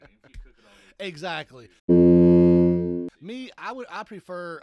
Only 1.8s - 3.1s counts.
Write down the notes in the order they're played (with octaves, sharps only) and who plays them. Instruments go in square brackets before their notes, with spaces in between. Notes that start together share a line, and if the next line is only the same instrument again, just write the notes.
[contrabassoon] F2